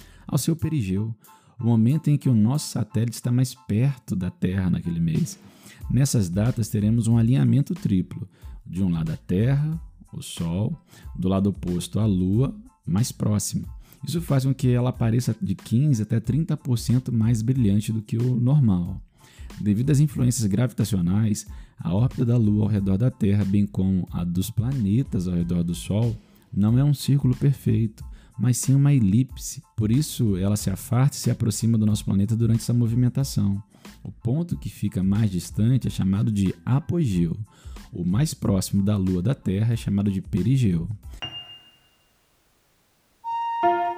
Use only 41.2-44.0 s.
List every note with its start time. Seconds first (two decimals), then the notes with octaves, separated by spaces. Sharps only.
41.22 F7
43.24 A#5
43.63 F4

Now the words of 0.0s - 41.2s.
ao seu perigeu, o momento em que o nosso satélite está mais perto da Terra naquele mês. Nessas datas teremos um alinhamento triplo. De um lado a Terra, o Sol, do lado oposto a Lua, mais próxima. Isso faz com que ela pareça de 15 até 30% mais brilhante do que o normal. Devido às influências gravitacionais, a órbita da Lua ao redor da Terra, bem como a dos planetas ao redor do Sol, não é um círculo perfeito, mas sim uma elipse. Por isso, ela se afasta e se aproxima do nosso planeta durante essa movimentação. O ponto que fica mais distante é chamado de apogeu. O mais próximo da Lua da Terra é chamado de perigeu.